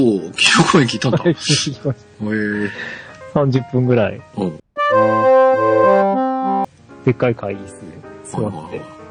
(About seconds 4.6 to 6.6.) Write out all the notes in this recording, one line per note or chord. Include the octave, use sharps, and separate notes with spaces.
D5
A2 C5
C4
A2
G3
C4
G3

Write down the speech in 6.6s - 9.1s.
でっかい会議室で座はいって、